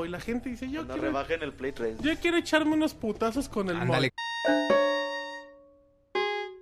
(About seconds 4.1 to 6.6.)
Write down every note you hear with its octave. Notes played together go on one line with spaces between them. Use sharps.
A#5
D4 C5 E5
C#5
F#4 G#4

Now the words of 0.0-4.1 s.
Y la gente dice, yo Cuando quiero, rebajen el Play 3. yo quiero echarme unos putazos con el Ándale, Moy.